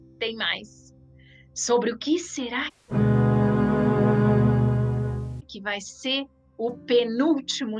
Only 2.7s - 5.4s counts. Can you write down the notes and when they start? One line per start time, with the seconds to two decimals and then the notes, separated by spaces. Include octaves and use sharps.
2.91 D2 B2 G#3 B3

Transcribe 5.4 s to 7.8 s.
que vai ser o penúltimo